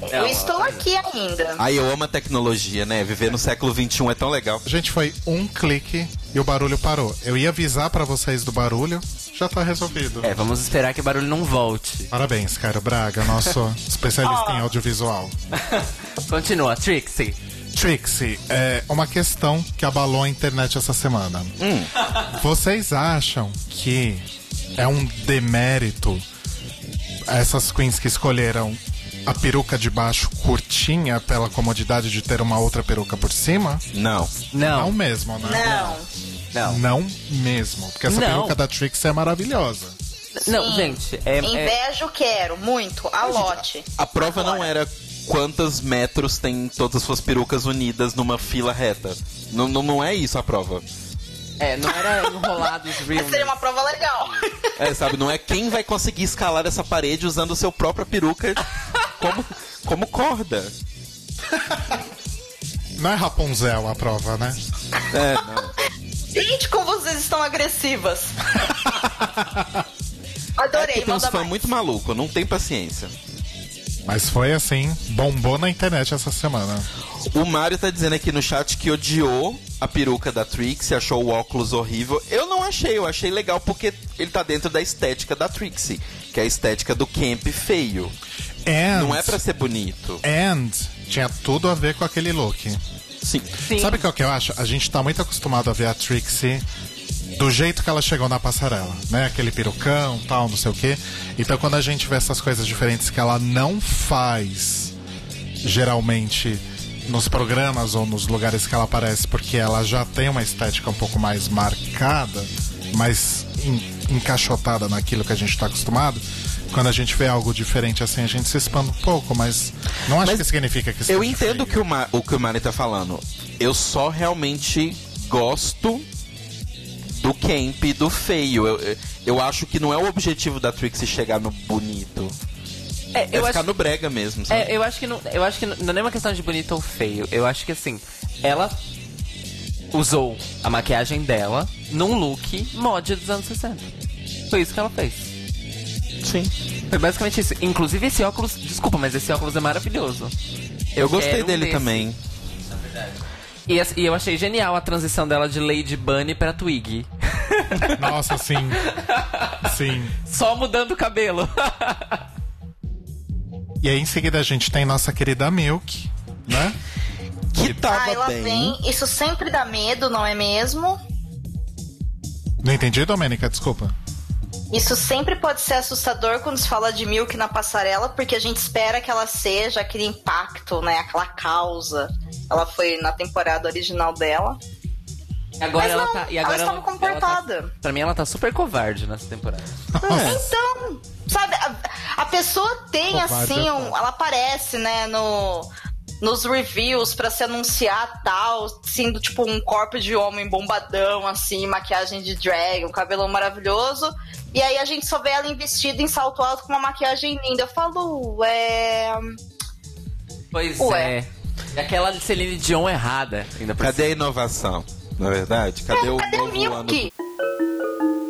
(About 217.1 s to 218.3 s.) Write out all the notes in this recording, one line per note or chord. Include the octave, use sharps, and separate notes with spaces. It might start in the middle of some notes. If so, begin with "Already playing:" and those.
F4
A#4 C#5
E4
A4 C5
D#4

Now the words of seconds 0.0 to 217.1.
eu estou aqui ainda. Ai, eu amo a tecnologia, né? Viver no século XXI é tão legal. Gente, foi um clique e o barulho parou. Eu ia avisar pra vocês do barulho, já tá resolvido. É, vamos esperar que o barulho não volte. Parabéns, Cairo Braga, nosso especialista em audiovisual. Continua, Trixie. Trixie, é uma questão que abalou a internet essa semana. Vocês acham que é um demérito essas queens que escolheram a peruca de baixo curtinha pela comodidade de ter uma outra peruca por cima? Não. Não Não, mesmo, né? Não. não. Não mesmo, porque essa Não. peruca da Trixie é maravilhosa. Não, Sim. gente, é, é, Invejo quero, muito. A lote. A prova não Agora. era quantos metros tem todas as suas perucas unidas numa fila reta. Não, não, não é isso a prova. É, não era enrolados real. Mas seria uma prova legal. É, sabe, não é quem vai conseguir escalar essa parede usando sua própria peruca como, como corda. Não é Rapunzel a prova, né? É, não. Gente, como vocês estão agressivas. É Adorei, porque tem uns manda fãs mais. muito maluco, não tem paciência. Mas foi assim, bombou na internet essa semana. O Mário tá dizendo aqui no chat que odiou a peruca da Trixie, achou o óculos horrível. Eu não achei, eu achei legal porque ele tá dentro da estética da Trixie, que é a estética do camp feio. And, Não é pra ser bonito. and tinha tudo a ver com aquele look. Sim. Sim. Sabe o que é o que eu acho? A gente tá muito acostumado a ver a Trixie do jeito que ela chegou na passarela, né? Aquele perucão, tal, não sei o quê. Então quando a gente vê essas coisas diferentes que ela não faz geralmente nos programas ou nos lugares que ela aparece, porque ela já tem uma estética um pouco mais marcada, mais en- encaixotada naquilo que a gente tá acostumado. Quando a gente vê algo diferente assim, a gente se expande um pouco, mas não acho Mas que significa que Eu entendo que o, Ma- o que o Mari tá falando. Eu só realmente gosto do camp, do feio. Eu, eu- eu acho que não é o objetivo da Trixie chegar no bonito. É, É eu ficar acho, no brega mesmo, sabe? é, eu acho que não, eu acho que não, não é nem uma questão de bonito ou feio. Eu acho que assim, ela usou a maquiagem dela num look mod dos anos 60. Foi isso que ela fez. Sim. Foi basicamente isso. Inclusive esse óculos, desculpa, mas esse óculos é maravilhoso. Eu gostei um dele desse. também. E, as- e eu achei genial a transição dela de Lady Bunny pra Twig. Nossa, sim. sim. Só mudando o cabelo. E aí em seguida a gente tem nossa querida Milk, né? Que tava Ah, ela bem. vem. Isso sempre dá medo, não é mesmo? Não entendi, Domênica? Desculpa. Isso sempre pode ser assustador quando se fala de Milk na passarela, porque a gente espera que ela seja aquele impacto, né? Aquela causa. Ela foi na temporada original dela. E agora Mas ela não, tá. E ela agora estava ela, comportada. ela tá, pra mim ela tá super covarde nessa temporada. Então, sabe, a, a pessoa tem Covarde assim, é um, foda. ela aparece, né, no nos reviews pra se anunciar tal, sendo tipo um corpo de homem bombadão assim, maquiagem de drag, um cabelão maravilhoso. E aí a gente só vê ela investida em salto alto com uma maquiagem linda. Eu falo, é, Pois Ué. é. E aquela Celine Dion errada ainda por Cadê a inovação? Na verdade, cadê o cadê novo ano do Milk?